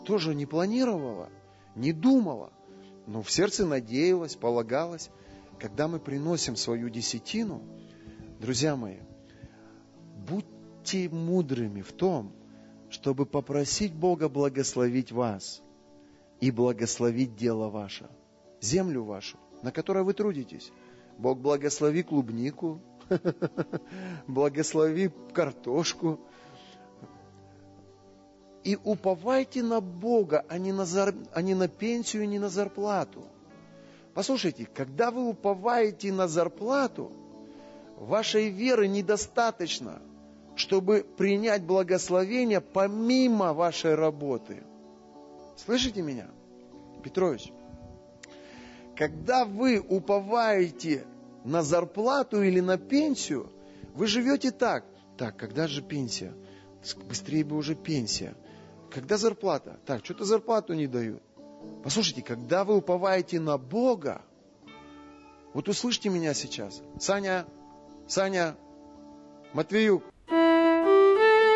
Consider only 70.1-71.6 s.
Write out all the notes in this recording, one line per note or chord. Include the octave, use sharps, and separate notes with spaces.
E4
G4
A4